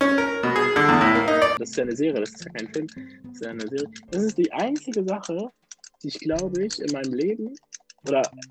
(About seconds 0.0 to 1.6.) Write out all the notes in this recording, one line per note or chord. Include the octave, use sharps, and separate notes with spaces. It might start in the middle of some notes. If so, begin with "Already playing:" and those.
C#4
A#4
B2
G#4
D3
E2
A2
A#3
D#4
D5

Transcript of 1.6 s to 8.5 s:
das ist ja eine Serie, das ist ja kein Film, das ist ja eine Serie. Das ist die einzige Sache, die ich glaube ich in meinem Leben, oder